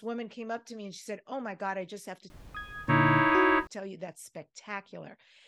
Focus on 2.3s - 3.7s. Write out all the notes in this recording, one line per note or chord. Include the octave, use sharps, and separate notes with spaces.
D#6 G#6
A#2 D3 D#4 E4 C#5
F#4 D#6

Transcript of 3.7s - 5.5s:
tell you that's spectacular."